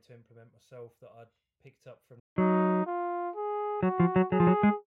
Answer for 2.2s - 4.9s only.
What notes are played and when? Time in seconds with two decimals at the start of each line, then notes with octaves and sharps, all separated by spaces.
2.38 F#3 D#4
2.86 F4
3.35 G#4
3.83 F#3 F#4
4.00 F3
4.16 F#3
4.32 F#3 G#4
4.40 F3
4.47 F#3
4.63 G#3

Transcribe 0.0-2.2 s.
to implement myself that I'd picked up from